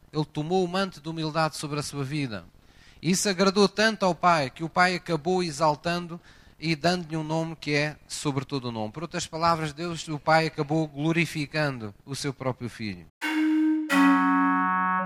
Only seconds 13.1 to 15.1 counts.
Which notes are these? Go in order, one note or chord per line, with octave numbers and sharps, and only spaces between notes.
D#4
F#3 C#4